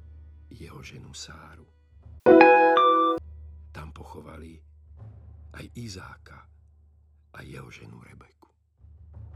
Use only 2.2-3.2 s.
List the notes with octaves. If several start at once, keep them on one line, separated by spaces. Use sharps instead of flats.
E4 F#4 B4
G#5
D6